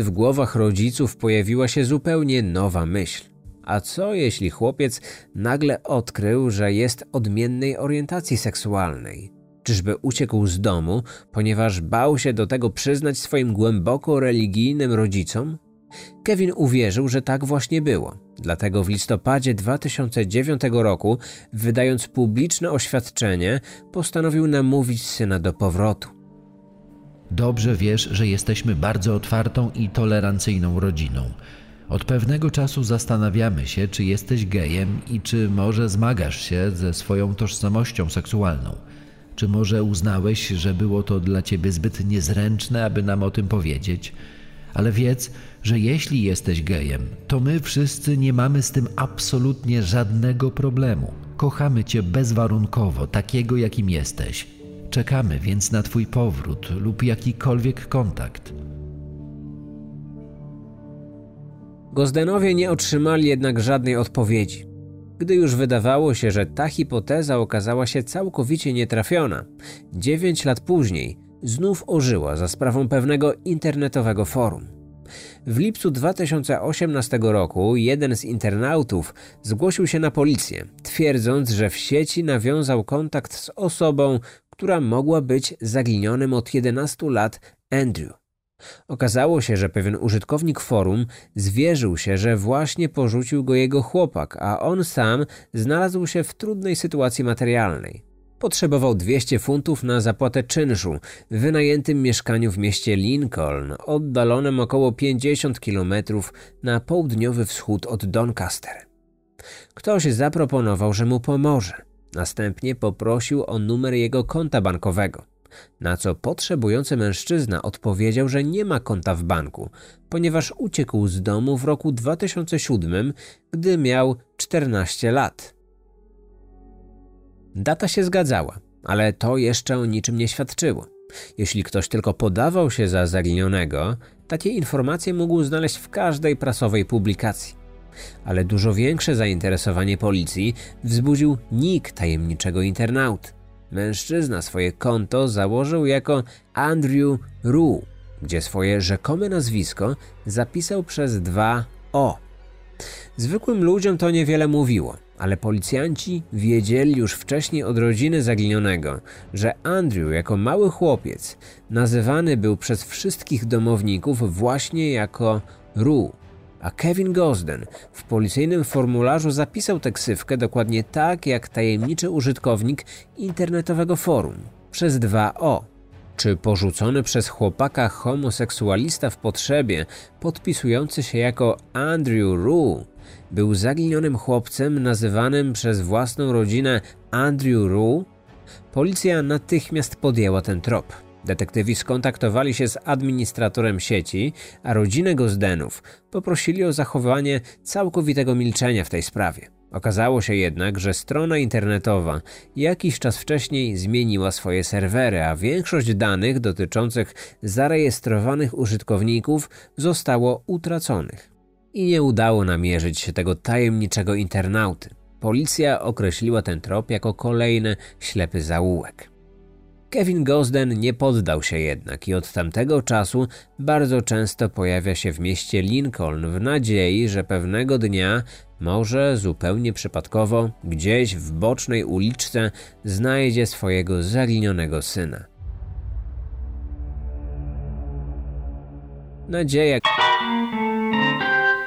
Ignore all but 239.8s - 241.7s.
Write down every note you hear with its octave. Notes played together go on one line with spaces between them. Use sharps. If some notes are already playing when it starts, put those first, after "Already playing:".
D#5 A5 C#6
F#4 A#4 G5 B5 D6
A#3
A3
D3 C4 A#5
G4 C5 G5